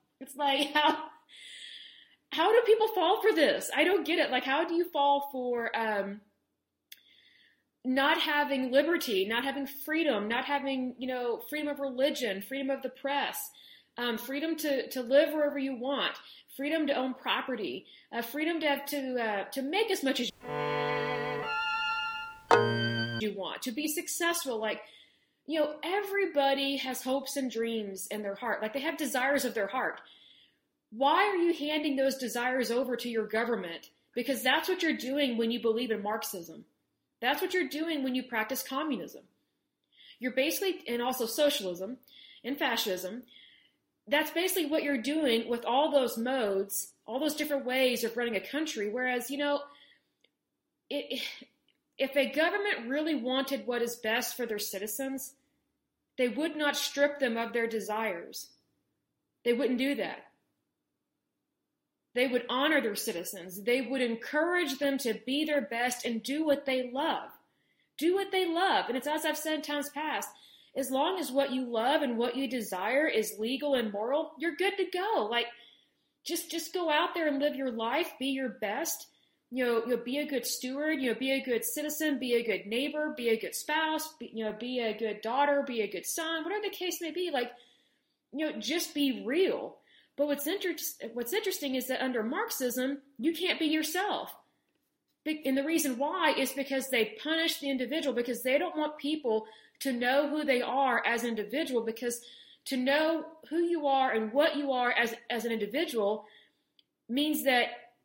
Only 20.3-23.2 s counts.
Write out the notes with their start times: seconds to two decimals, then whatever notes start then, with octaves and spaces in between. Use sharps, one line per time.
20.43 D3 B3
21.43 A5 F6
22.51 A#2 G#3 A#3 G6